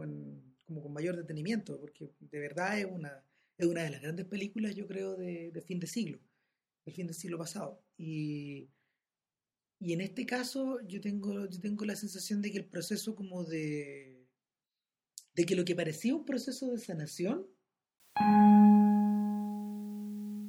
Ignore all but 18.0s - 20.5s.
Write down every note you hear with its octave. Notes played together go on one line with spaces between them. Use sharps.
G#3 G#5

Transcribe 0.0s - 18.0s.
en, como con mayor detenimiento, porque de verdad es una, es una de las grandes películas, yo creo, de, de fin de siglo, del fin del siglo pasado. Y, y en este caso yo tengo, yo tengo la sensación de que el proceso como de, de que lo que parecía un proceso de sanación,